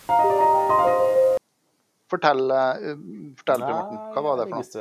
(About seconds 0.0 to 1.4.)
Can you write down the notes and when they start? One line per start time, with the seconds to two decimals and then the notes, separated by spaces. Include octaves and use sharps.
0.09 F5 A#5
0.19 G4 D#5
0.30 D5
0.39 D#5 A#5
0.54 G5
0.69 D#5 C6
0.79 F5
0.84 C5 D#5
0.99 C5
1.16 C5